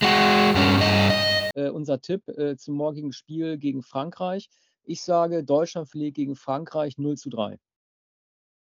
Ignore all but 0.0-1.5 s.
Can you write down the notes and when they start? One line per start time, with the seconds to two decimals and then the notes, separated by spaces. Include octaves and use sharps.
0.02 G#3 F#4
0.55 G2 C#4
0.78 G2 D#5
1.10 D#5